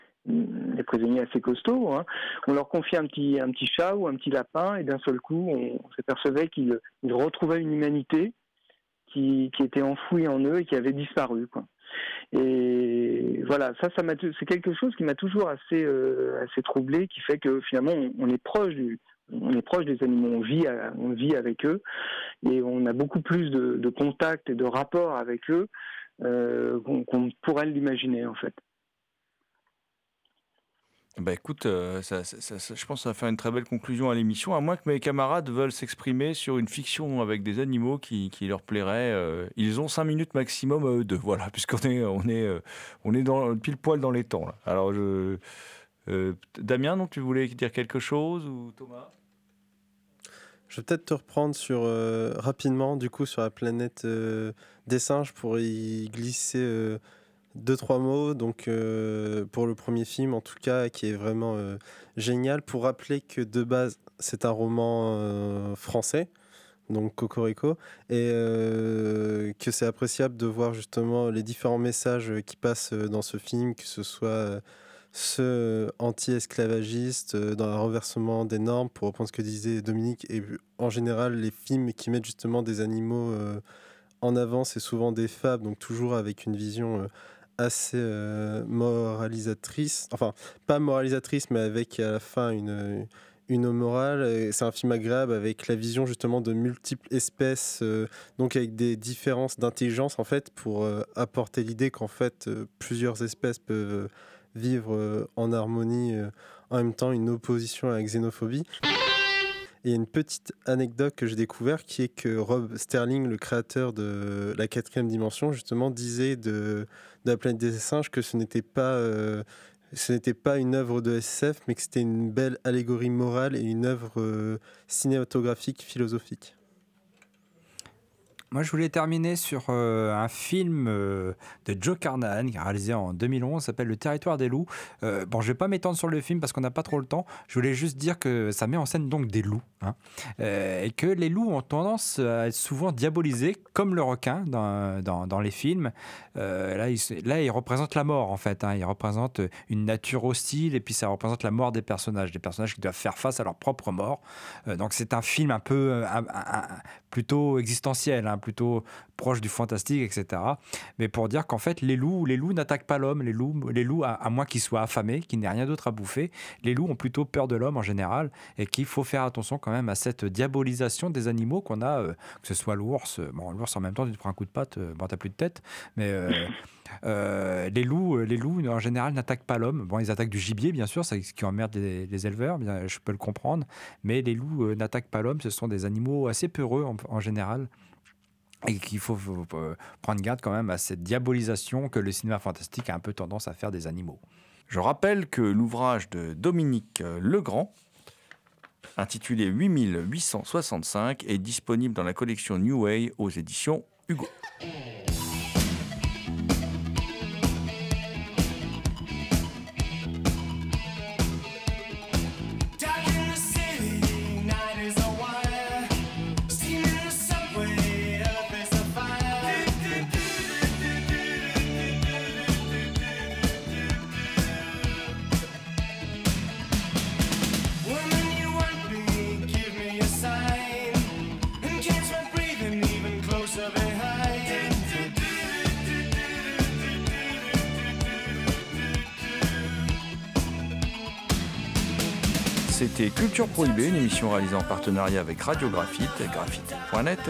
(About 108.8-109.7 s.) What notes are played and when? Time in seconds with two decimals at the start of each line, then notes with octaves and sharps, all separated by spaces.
108.85 D4
108.90 G4
108.96 B4
109.01 C5
109.07 G4